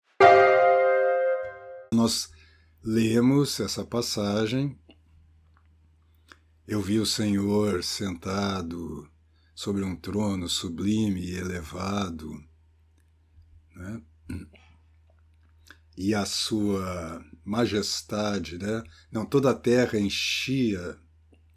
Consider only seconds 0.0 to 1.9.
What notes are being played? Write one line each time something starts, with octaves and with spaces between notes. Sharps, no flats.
G4 C5 D#5 F5 C7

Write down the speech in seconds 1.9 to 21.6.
nós lemos essa passagem. Eu vi o Senhor sentado sobre um trono sublime e elevado, né? e a sua majestade, né? não toda a terra enchia